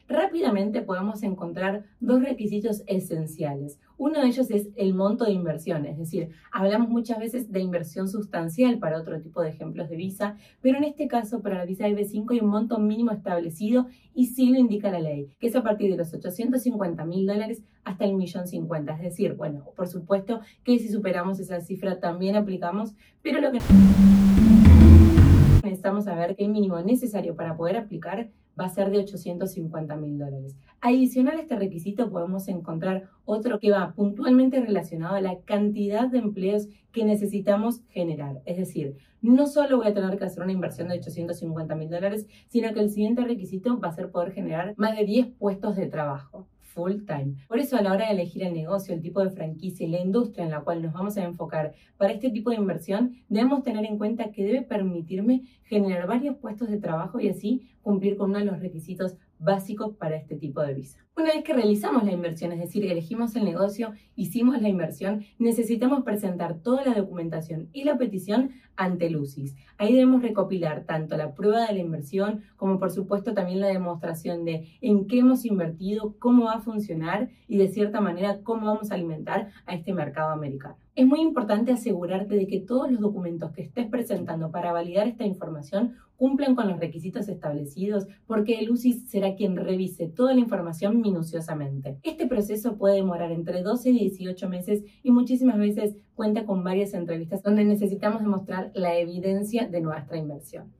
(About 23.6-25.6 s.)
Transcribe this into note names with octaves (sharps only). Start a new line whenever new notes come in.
G3
A3
E2
E4 F4
F#1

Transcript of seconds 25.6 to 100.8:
necesitamos saber que el mínimo necesario para poder aplicar va a ser de 850 mil dólares. Adicional a este requisito podemos encontrar otro que va puntualmente relacionado a la cantidad de empleos que necesitamos generar. Es decir, no solo voy a tener que hacer una inversión de 850 mil dólares, sino que el siguiente requisito va a ser poder generar más de 10 puestos de trabajo full time. Por eso a la hora de elegir el negocio, el tipo de franquicia y la industria en la cual nos vamos a enfocar para este tipo de inversión, debemos tener en cuenta que debe permitirme generar varios puestos de trabajo y así cumplir con uno de los requisitos básicos para este tipo de visa. Una vez que realizamos la inversión, es decir, elegimos el negocio, hicimos la inversión, necesitamos presentar toda la documentación y la petición ante el UCIS. Ahí debemos recopilar tanto la prueba de la inversión como por supuesto también la demostración de en qué hemos invertido, cómo va funcionar y de cierta manera cómo vamos a alimentar a este mercado americano. Es muy importante asegurarte de que todos los documentos que estés presentando para validar esta información cumplen con los requisitos establecidos, porque el UCIS será quien revise toda la información minuciosamente. Este proceso puede demorar entre 12 y 18 meses y muchísimas veces cuenta con varias entrevistas donde necesitamos demostrar la evidencia de nuestra inversión.